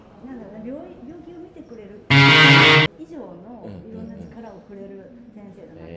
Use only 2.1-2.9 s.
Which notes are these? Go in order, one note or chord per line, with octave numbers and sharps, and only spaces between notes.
C#3
D#3
C#3
E3
D#3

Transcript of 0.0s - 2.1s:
なんだろうな病病気くれる。